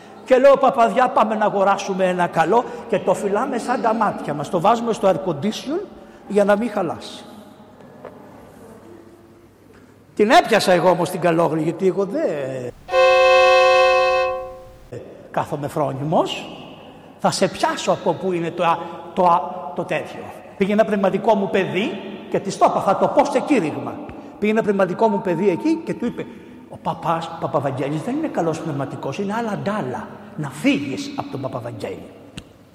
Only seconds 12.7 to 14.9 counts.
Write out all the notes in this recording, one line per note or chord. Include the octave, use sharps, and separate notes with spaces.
F#4 C5